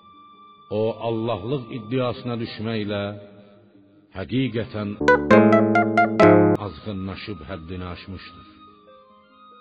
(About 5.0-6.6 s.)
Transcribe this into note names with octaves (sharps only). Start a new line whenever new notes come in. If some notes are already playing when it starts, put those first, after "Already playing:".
Already playing: D2 D3
B4
A2 G#3 C5
E5
F5
F5
G#2 F3 G#3 E5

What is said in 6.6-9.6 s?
azğınlaşıb həddini aşmışdır.